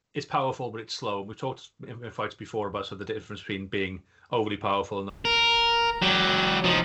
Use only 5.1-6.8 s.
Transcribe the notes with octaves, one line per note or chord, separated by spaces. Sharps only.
A#4
F#3 G4
F3 D#4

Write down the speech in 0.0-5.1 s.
it's powerful, but it's slow. We've talked in, fights before about sort of the difference between being overly powerful and